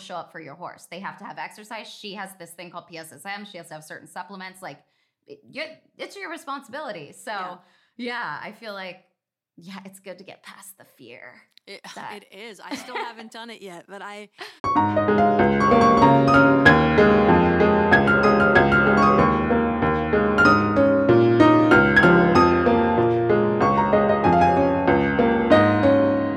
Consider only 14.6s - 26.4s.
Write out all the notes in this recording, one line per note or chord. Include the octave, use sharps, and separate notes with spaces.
C#6
G#2 A#5
D#5
G#3
F5
C#2
C#6
A#3
C#6
C#6
C#3 A#5
D#6
C#4 F6
D#2 G#6
G#3
F2
G#3
C#2 G#6
F6
G#3 D#6
F6
C#2 G#6
F6
G#3 F6
C#6
D#6
D#2 C#6
A#3
D#2
G#3
F6
G#2 D#6
C#4
A#2
D#4
C#2 F6
G#6
F3 F6
F2 D#6
A#3
A#2
G#3
C#2 C#6
A#5
G#3 D#5
D#5
F2 G#5
F5
G#5
C#4
C#2
A#3
G#2 D#5
C#4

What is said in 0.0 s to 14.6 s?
show up for your horse. They have to have exercise. She has this thing called pssm she has to have certain supplements like it, it's your responsibility. So Yeah. Yeah i feel like yeah it's good to get past the fear It, it is. I still haven't done it yet, but I,